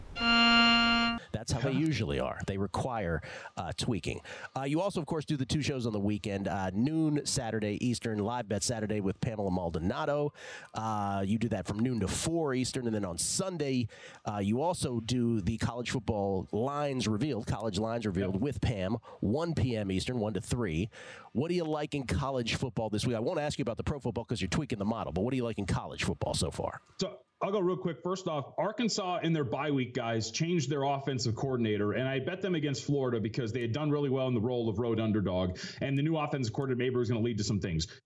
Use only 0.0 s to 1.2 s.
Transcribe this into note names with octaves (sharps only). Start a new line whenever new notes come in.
A#3 F6